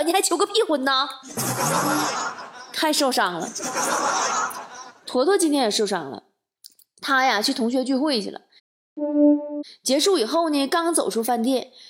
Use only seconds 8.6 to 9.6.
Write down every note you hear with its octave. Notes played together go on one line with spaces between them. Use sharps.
D4